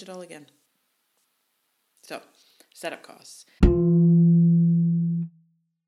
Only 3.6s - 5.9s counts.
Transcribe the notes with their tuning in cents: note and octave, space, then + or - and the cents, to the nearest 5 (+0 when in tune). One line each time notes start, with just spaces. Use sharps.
E3 +40 F4 +0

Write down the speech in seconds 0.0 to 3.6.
it all again. So, setup costs.